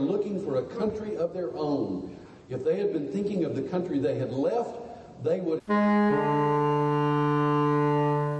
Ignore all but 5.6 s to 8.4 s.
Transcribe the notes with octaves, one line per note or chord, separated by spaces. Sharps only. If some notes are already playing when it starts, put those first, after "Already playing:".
G#3
D3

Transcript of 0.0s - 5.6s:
looking for a country of their own. If they had been thinking of the country they had left, they would